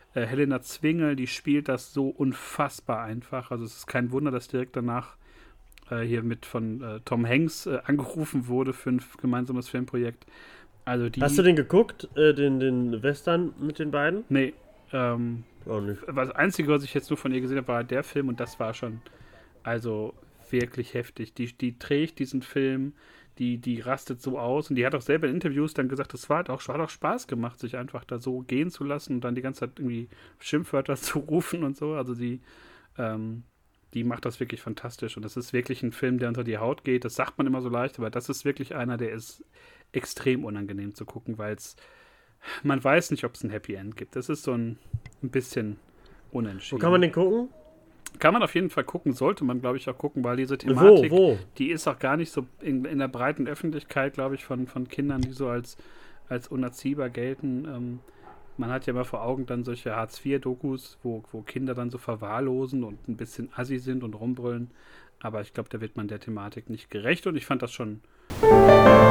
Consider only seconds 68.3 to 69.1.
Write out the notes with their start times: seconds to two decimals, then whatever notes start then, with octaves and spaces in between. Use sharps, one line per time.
68.43 A4
68.51 A2 G4
68.68 D5
68.86 A2 C5